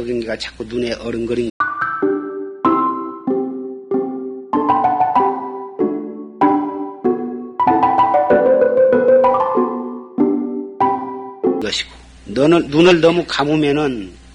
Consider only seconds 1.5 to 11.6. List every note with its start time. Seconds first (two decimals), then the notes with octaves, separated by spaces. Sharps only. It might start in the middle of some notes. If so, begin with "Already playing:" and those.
1.60 D6 F#6
1.81 E6 G6
2.02 D4 G4
2.65 C4 E4 G4 C6 E6
3.27 C4 G4
3.91 C4 G4
4.53 B3 D4 A4 A5 C6
4.69 G5 B5
4.84 F#5 A5
5.00 F#5 A5
5.16 C4 G4 G5 B5
5.79 A3 D4 F#4 A4
6.41 D4 G4 G5 B5
7.04 B3 F#4 A4
7.60 B5
7.67 C4 E4 A4 F#5 A5
7.83 G5 B5
7.98 G5 B5
8.14 D5 F#5
8.30 A3 C4 F#4 A4 B4 D5
8.46 C5
8.61 B4
8.77 C5
8.93 B3 F#4 A4 B4
9.08 C5
9.24 G5 B5
9.34 D6
9.40 A5 C6
9.55 B3 F#4 A4
10.18 B3 D4 G4
10.81 C4 G4 G5 B5
11.44 C4 F#4 A4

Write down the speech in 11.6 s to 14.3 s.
것이고 너는 눈을 너무 감으면은